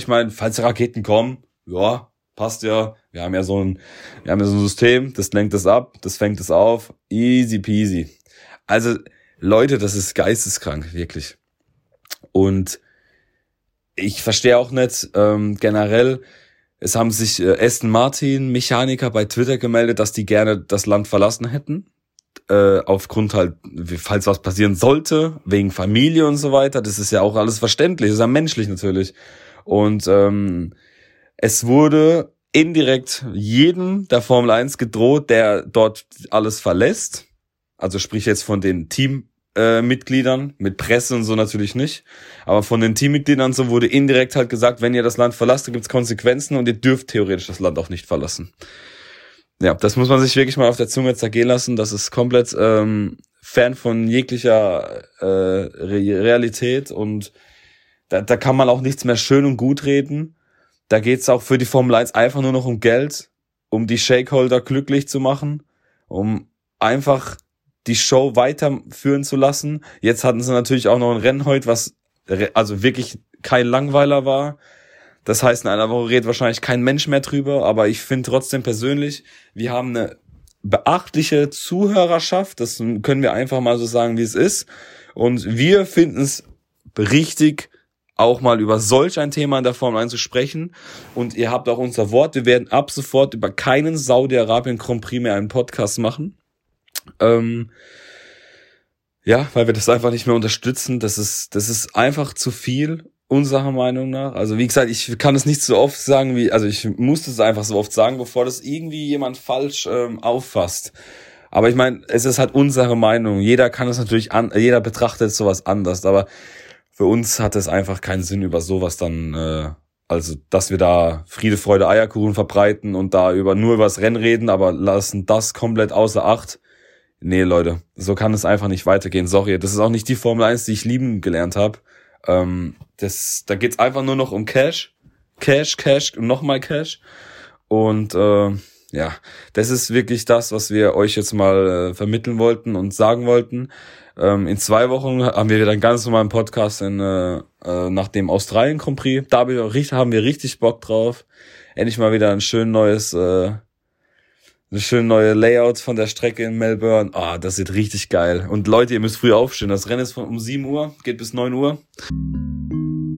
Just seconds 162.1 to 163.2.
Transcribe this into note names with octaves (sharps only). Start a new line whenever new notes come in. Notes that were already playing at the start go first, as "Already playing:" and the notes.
Already playing: C2 D#3 G3 C4
D2 D3 G#3 B3
D#3 B3 D#4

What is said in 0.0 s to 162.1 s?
Ich meine, falls Raketen kommen, ja, passt ja. Wir haben ja so ein, wir haben ja so ein System, das lenkt es ab, das fängt es auf. Easy peasy. Also, Leute, das ist geisteskrank, wirklich. Und ich verstehe auch nicht, ähm, generell, es haben sich äh, Aston Martin Mechaniker bei Twitter gemeldet, dass die gerne das Land verlassen hätten äh, aufgrund halt, falls was passieren sollte, wegen Familie und so weiter, das ist ja auch alles verständlich, das ist ja menschlich natürlich. Und ähm, es wurde indirekt jedem der Formel 1 gedroht, der dort alles verlässt. Also sprich jetzt von den Teammitgliedern, äh, mit Presse und so natürlich nicht. Aber von den Teammitgliedern so wurde indirekt halt gesagt, wenn ihr das Land verlasst, dann gibt's Konsequenzen und ihr dürft theoretisch das Land auch nicht verlassen ja, das muss man sich wirklich mal auf der Zunge zergehen lassen. Das ist komplett ähm, fern von jeglicher äh, Realität und da, da kann man auch nichts mehr schön und gut reden. Da geht's auch für die Formel 1 einfach nur noch um Geld, um die Shakeholder glücklich zu machen, um einfach die Show weiterführen zu lassen. Jetzt hatten sie natürlich auch noch ein Rennen heute, was also wirklich kein Langweiler war. Das heißt, in einer Woche redet wahrscheinlich kein Mensch mehr drüber, aber ich finde trotzdem persönlich, wir haben eine beachtliche Zuhörerschaft, das können wir einfach mal so sagen, wie es ist. Und wir finden es richtig, auch mal über solch ein Thema in der Formel 1 zu sprechen. Und ihr habt auch unser Wort. Wir werden ab sofort über keinen Saudi-Arabien Grand Prix mehr einen Podcast machen. Ähm, ja, weil wir das einfach nicht mehr unterstützen. Das ist, das ist einfach zu viel unserer Meinung nach. Also wie gesagt, ich kann es nicht so oft sagen, wie, also ich muss es einfach so oft sagen, bevor das irgendwie jemand falsch ähm, auffasst. Aber ich meine, es ist halt unsere Meinung. Jeder kann es natürlich an, jeder betrachtet sowas anders, aber für uns hat es einfach keinen Sinn über sowas dann, äh, also dass wir da Friede, Freude, Eierkuchen verbreiten und da über nur über das Rennen reden, aber lassen das komplett außer Acht. Nee, Leute, so kann es einfach nicht weitergehen. Sorry, das ist auch nicht die Formel 1, die ich lieben gelernt habe. Ähm, das, da geht's einfach nur noch um Cash. Cash, Cash und nochmal Cash. Und äh, ja, das ist wirklich das, was wir euch jetzt mal äh, vermitteln wollten und sagen wollten. Ähm, in zwei Wochen haben wir wieder einen ganz normalen Podcast in, äh, äh, nach dem Australien Grand Prix. Da haben wir richtig Bock drauf. Endlich mal wieder ein schön neues äh, schöne neue Layout von der Strecke in Melbourne. Ah, oh, das sieht richtig geil. Und Leute, ihr müsst früh aufstehen. Das Rennen ist von um 7 Uhr, geht bis 9 Uhr.